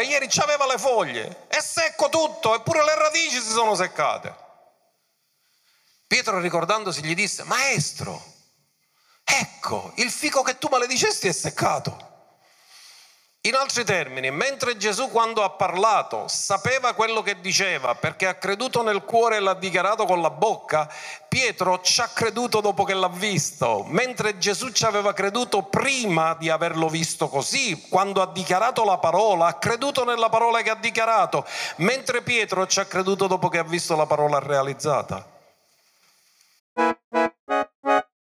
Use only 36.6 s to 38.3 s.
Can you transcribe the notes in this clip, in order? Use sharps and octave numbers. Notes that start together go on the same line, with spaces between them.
A#3 E4 B4 E5 G#5
A#3 E4 B4 E5 G#5
C#4 G#4 D#5 F#5
C#4 G#4 D#5 F#5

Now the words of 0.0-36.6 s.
Ieri c'aveva le foglie, è secco tutto, eppure le radici si sono seccate. Pietro ricordandosi gli disse, maestro, ecco, il fico che tu maledicesti è seccato. In altri termini, mentre Gesù quando ha parlato sapeva quello che diceva perché ha creduto nel cuore e l'ha dichiarato con la bocca, Pietro ci ha creduto dopo che l'ha visto, mentre Gesù ci aveva creduto prima di averlo visto così, quando ha dichiarato la parola, ha creduto nella parola che ha dichiarato, mentre Pietro ci ha creduto dopo che ha visto la parola realizzata.